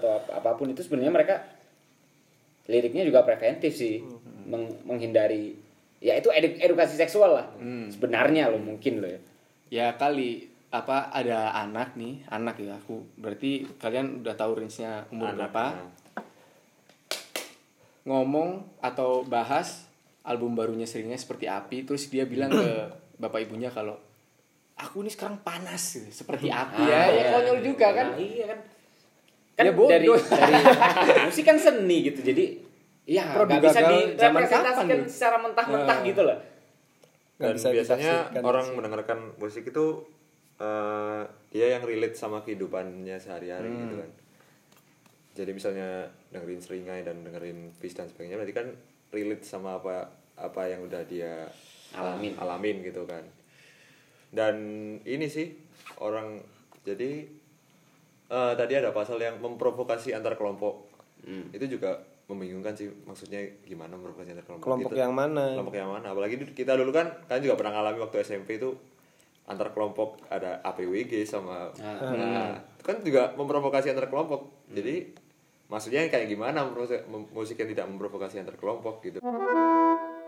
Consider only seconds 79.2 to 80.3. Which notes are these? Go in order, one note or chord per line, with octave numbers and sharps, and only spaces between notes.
B3
A#3
G4
B4
E4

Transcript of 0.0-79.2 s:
atau ap- apa pun itu sebenarnya mereka liriknya juga preventif sih meng- menghindari ya itu edu- edukasi seksual lah. Sebenarnya lo mungkin lo ya. Ya kali apa ada anak nih anak ya aku berarti kalian udah tahu range-nya umur anak, berapa? nah. ngomong atau bahas album barunya seringnya seperti api terus dia bilang ke bapak ibunya kalau aku ini sekarang panas gitu. seperti api Ah, ya, ya konyol juga kan. Nah, iya kan. Kan Ya, bodoh. dari dari musik kan seni gitu jadi ya Produk nggak bisa gagal zaman direpresentasikan kapan, secara mentah-mentah Nah. gitu loh dan bisa biasanya orang sih. mendengarkan musik itu eh, dia yang relate sama kehidupannya sehari-hari Hmm. gitu kan jadi misalnya dengerin seringai dan dengerin peace dan sebagainya berarti kan relate sama apa apa yang udah dia Alamin. alamin gitu kan dan ini sih orang jadi eh, tadi ada pasal yang memprovokasi antar kelompok Hmm. itu juga membingungkan sih maksudnya gimana memprovokasi antar kelompok Kelompok gitu. yang mana? kelompok yang mana? Apalagi kita dulu kan kan juga pernah ngalami waktu SMP itu antar kelompok ada APWG sama Ah. nah, itu kan juga memprovokasi antar kelompok. Jadi maksudnya kayak gimana musik yang tidak memprovokasi antar kelompok gitu